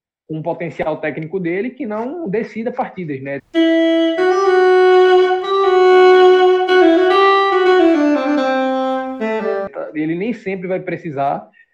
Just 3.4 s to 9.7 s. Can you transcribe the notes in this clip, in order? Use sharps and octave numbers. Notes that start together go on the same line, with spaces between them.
E4
F#4
G4
F#4
G4
F#4
F#4
E4
F#4
G4
F#4
F#4
E4
D4
C4
D4
C4
A3
G3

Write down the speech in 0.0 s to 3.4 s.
com um potencial técnico dele que não decida partidas, né?